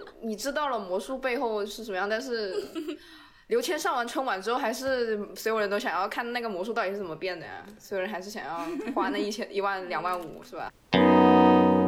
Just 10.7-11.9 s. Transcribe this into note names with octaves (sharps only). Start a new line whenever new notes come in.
F#2 B3 D#4